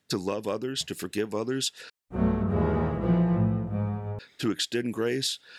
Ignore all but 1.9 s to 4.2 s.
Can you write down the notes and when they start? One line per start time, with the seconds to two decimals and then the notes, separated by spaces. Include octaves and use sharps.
2.11 B1 G2 B2 F#3 A3
2.47 D#2 A#2 E3 G#3
3.00 B1 E3 F3
3.34 A2
3.70 G#2